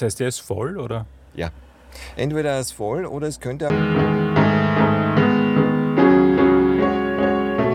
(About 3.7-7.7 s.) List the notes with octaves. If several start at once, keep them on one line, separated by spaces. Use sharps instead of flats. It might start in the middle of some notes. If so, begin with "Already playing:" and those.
Already playing: E2 D#3 G#3
E2 D#3 G#3
G#2 D#3 A3 D#4 G#4
G#2 D#3 A3 D#4 G#4
D#3 G#3 B3
D#3 G#3 B3
C#2 C#3 F#3 C#4 G#4
C#2 C#3 F#3 C#4 G#4
G#3 C#4 F#4 C#5
G#3 C#4 F#4 C#5
B2 A3